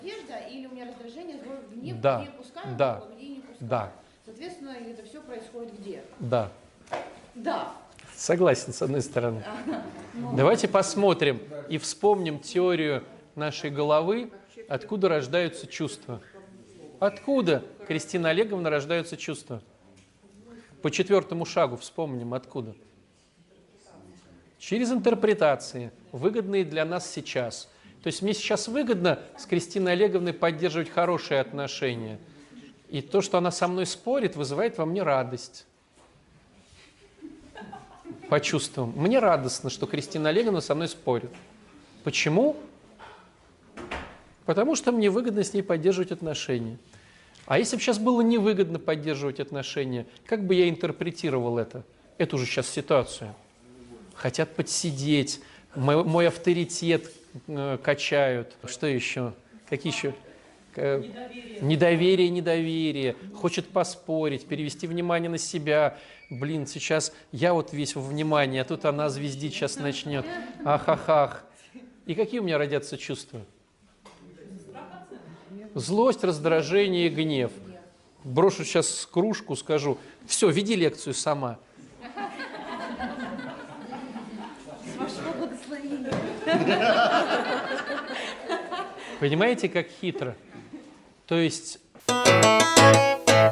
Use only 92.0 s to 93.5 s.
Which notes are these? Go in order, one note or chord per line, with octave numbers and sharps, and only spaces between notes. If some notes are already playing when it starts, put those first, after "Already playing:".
B3
A2 E3 F#3
A3
E4
A2 E3 C#4
C#4
A2 E3 A3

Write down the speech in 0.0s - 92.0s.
Надежда, или у меня раздражение, гнев, Да, где пускаю, да, не пускаю. да. Соответственно, это все происходит где? Да, Да. согласен, с одной стороны. Давайте посмотрим и вспомним теорию нашей головы, откуда рождаются чувства. Откуда, Кристина Олеговна, рождаются чувства? По четвертому шагу вспомним, откуда. Через интерпретации, выгодные для нас сейчас. То есть мне сейчас выгодно с Кристиной Олеговной поддерживать хорошие отношения. И то, что она со мной спорит, вызывает во мне радость по чувствам. Мне радостно, что Кристина Олеговна со мной спорит. Почему? Потому что мне выгодно с ней поддерживать отношения. А если бы сейчас было невыгодно поддерживать отношения, как бы я интерпретировал это, эту же сейчас ситуацию? Хотят подсидеть, мой, мой авторитет э, качают. Что еще? Какие еще? Э, Недоверие, недоверие. Хочет поспорить, перевести внимание на себя. Блин, сейчас я вот весь во внимании, а тут она звездить сейчас начнет. Ах-ах-ах. И какие у меня родятся чувства? Злость, раздражение гнев. Брошу сейчас кружку, скажу, все, веди лекцию сама. Понимаете, как хитро? То есть